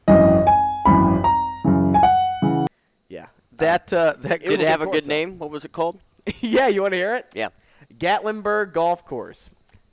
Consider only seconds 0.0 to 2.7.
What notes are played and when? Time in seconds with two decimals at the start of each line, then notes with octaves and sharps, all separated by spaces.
0.08 G#1 F#2 E3 D#5
0.47 G#5
0.85 G#1 F#2 E3 B5
1.24 A#5
1.64 F#2 C#3 E3
1.94 G#5
2.03 F#5
2.42 C#3 E3